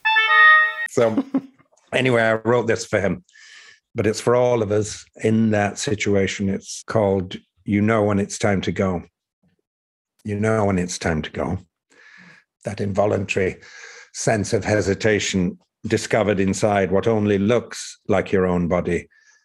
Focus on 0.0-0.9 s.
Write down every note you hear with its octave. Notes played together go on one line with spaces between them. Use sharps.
A5
A4
D#5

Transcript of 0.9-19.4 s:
So, anyway, I wrote this for him, but it's for all of us in that situation. It's called you know when it's time to go. You know when it's time to go. That involuntary sense of hesitation discovered inside what only looks like your own body,